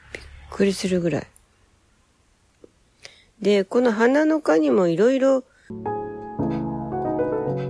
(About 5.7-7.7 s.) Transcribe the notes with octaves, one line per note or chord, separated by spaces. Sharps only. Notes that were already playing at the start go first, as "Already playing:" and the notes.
Already playing: A2 F#3 A3
G#4 G#5
C#2 C#3 E3 A3
F#4 F#5
D#4 D#5
B4
A4
C#3 F#3 B4